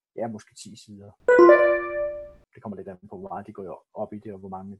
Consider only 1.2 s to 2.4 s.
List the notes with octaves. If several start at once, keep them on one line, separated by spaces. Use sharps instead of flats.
B4
F4
D5
D5